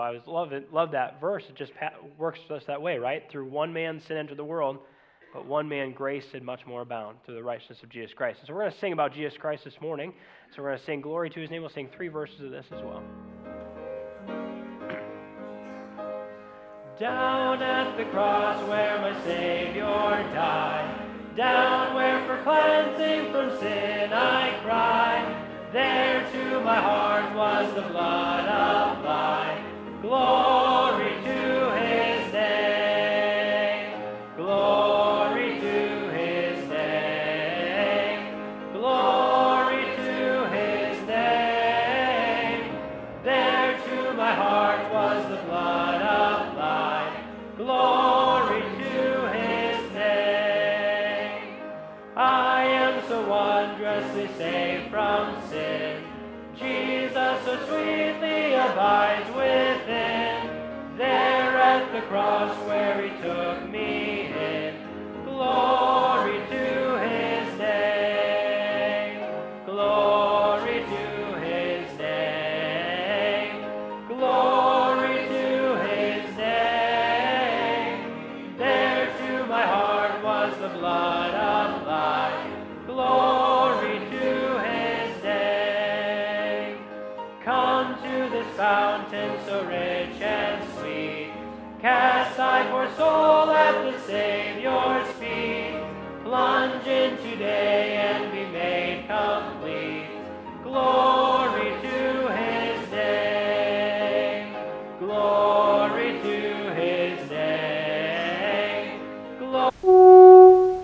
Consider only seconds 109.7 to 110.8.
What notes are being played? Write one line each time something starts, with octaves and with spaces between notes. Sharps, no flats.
F#4